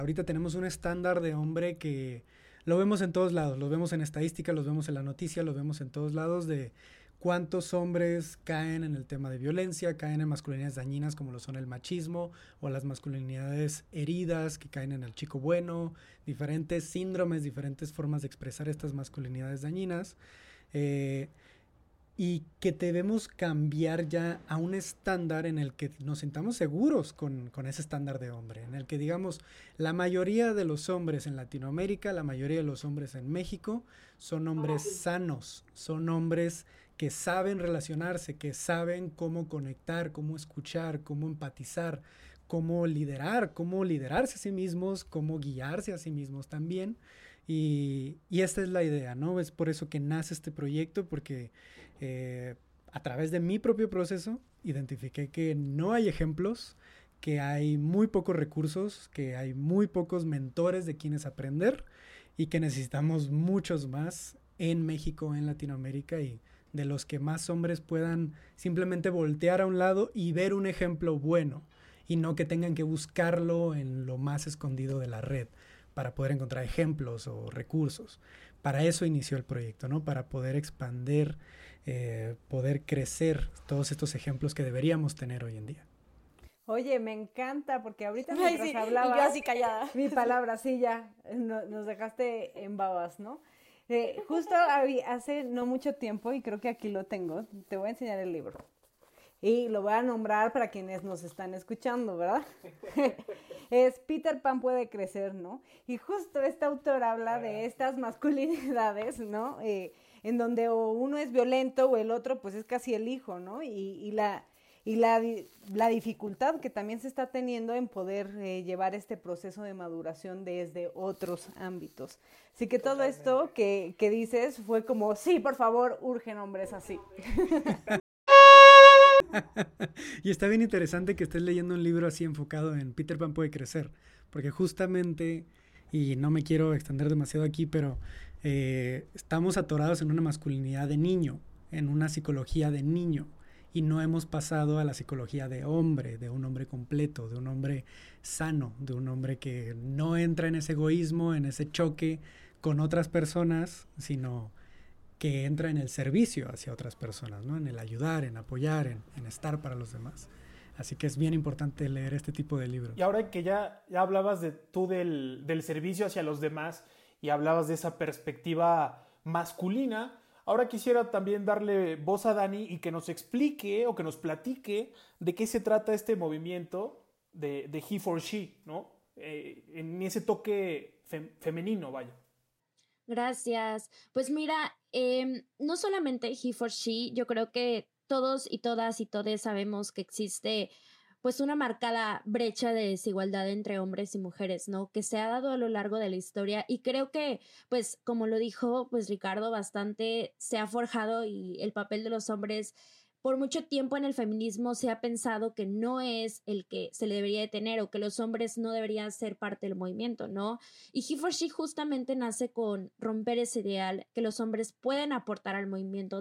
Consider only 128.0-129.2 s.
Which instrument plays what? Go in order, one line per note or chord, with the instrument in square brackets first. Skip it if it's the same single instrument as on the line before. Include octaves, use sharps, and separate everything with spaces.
[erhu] C#5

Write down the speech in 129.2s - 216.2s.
y está bien interesante que estés leyendo un libro así enfocado en Peter Pan puede crecer, porque justamente, y no me quiero extender demasiado aquí, pero eh, estamos atorados en una masculinidad de niño, en una psicología de niño y no hemos pasado a la psicología de hombre, de un hombre completo, de un hombre sano, de un hombre que no entra en ese egoísmo, en ese choque con otras personas, sino que entra en el servicio hacia otras personas, ¿no? en el ayudar, en apoyar, en, estar para los demás. Así que es bien importante leer este tipo de libros. Y ahora que ya, ya hablabas de tú del, del servicio hacia los demás y hablabas de esa perspectiva masculina, Ahora quisiera también darle voz a Dani y que nos explique o que nos platique de qué se trata este movimiento de, He for She, ¿no? Eh, en ese toque femenino, vaya. Gracias. Pues mira, em, no solamente He for She, yo creo que todos y todas y todes sabemos que existe pues una marcada brecha de desigualdad entre hombres y mujeres, ¿no? Que se ha dado a lo largo de la historia y creo que, pues, como lo dijo, pues Ricardo, bastante se ha forjado y el papel de los hombres por mucho tiempo en el feminismo se ha pensado que no es el que se le debería detener o que los hombres no deberían ser parte del movimiento, ¿no? Y He justamente nace con romper ese ideal que los hombres pueden aportar al movimiento